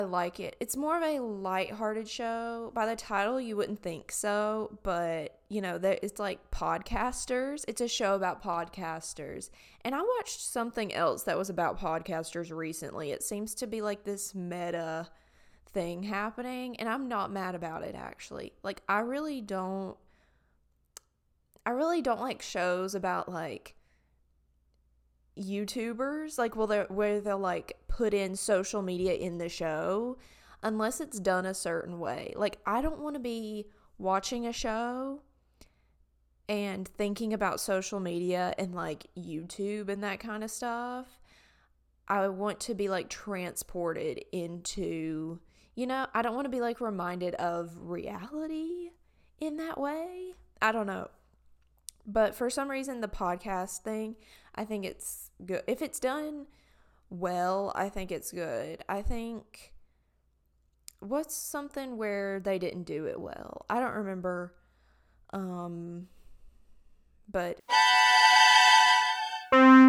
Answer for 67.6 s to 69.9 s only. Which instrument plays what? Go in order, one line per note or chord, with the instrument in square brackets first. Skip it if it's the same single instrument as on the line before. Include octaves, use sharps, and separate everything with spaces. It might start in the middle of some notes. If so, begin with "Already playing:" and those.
[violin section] F#5 A5 G6 [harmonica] B5
[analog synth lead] C4